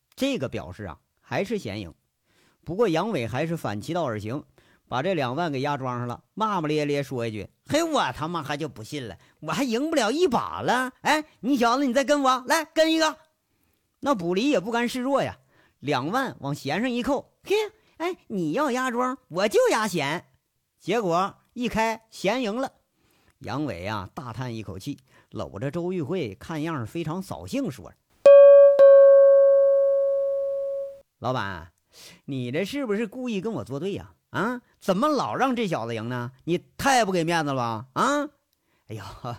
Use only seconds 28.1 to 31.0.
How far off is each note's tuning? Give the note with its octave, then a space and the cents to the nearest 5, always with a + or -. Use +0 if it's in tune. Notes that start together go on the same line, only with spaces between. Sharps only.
C#5 +25
C#5 -5